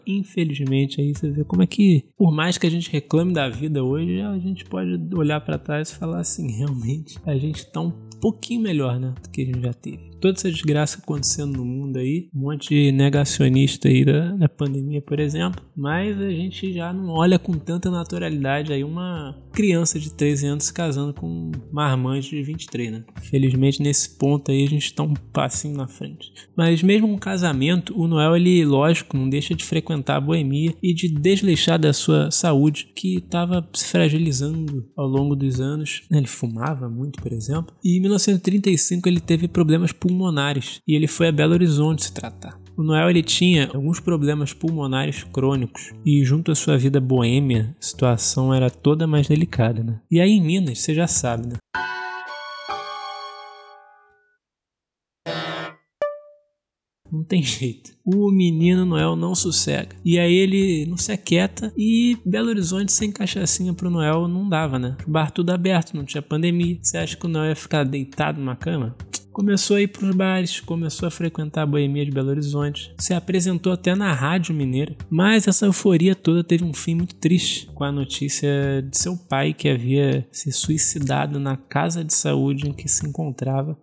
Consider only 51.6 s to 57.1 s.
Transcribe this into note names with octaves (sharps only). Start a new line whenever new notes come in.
F#4 A5 B5 F#6 G6
D5 C#6
G#4 G5 D6
D#2 A#2 E3
D5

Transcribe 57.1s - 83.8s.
Não tem jeito. O menino Noel não sossega. E aí ele não se aquieta e Belo Horizonte sem cachaçinha pro Noel não dava, né? Bar tudo aberto, não tinha pandemia. Você acha que o Noel ia ficar deitado numa cama? Começou a ir para os bares, começou a frequentar a boemia de Belo Horizonte, se apresentou até na Rádio Mineira, mas essa euforia toda teve um fim muito triste com a notícia de seu pai que havia se suicidado na casa de saúde em que se encontrava